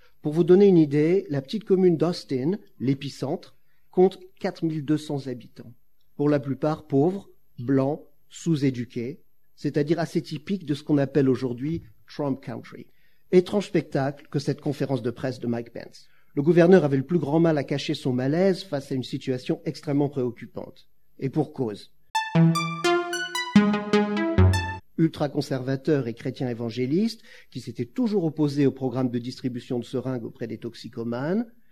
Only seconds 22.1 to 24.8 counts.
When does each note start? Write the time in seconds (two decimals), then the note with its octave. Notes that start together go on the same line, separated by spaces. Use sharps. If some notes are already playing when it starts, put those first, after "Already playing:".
22.15 A5
22.35 E3
22.55 D6
22.84 F4
23.13 F#6
23.35 B5
23.56 G#3
23.73 G#3
23.93 G#3
24.17 E4
24.38 F#2
24.53 A5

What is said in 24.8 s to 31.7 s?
Ultra-conservateurs et chrétiens évangélistes, qui s'étaient toujours opposés au programme de distribution de seringues auprès des toxicomanes,